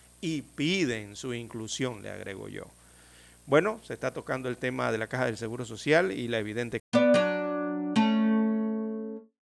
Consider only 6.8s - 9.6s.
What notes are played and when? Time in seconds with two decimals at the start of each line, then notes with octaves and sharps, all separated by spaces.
6.93 B3 D5
7.14 F#3 D4
7.96 A3 C#4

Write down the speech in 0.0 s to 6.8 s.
y piden su inclusión, le agrego yo. Bueno, se está tocando el tema de la caja del Seguro Social y la evidente